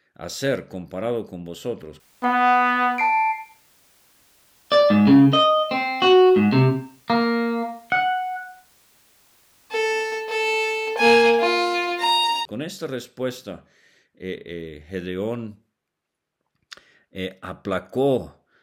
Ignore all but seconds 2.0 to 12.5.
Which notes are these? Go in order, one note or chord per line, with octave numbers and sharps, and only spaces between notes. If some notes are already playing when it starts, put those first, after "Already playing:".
B3 F#5
A5 C7 D7
D5
G#2
C#3
D#5
C4
F#4
G#2
C3
A#3
F#5
A4
A4
A#3 G#5
F4
A#5